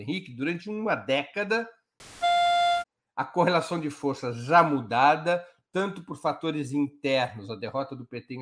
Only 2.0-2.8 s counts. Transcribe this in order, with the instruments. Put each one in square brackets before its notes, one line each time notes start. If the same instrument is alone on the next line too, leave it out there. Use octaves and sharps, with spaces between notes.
[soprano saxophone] F5